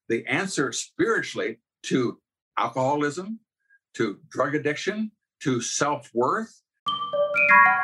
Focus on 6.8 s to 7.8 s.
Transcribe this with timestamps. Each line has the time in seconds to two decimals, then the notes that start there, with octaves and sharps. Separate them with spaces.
6.86 D6 G7
7.13 D5
7.34 F6 D7 D#7
7.49 B5 C#6 F6 G#6 A#6 C7
7.66 F#5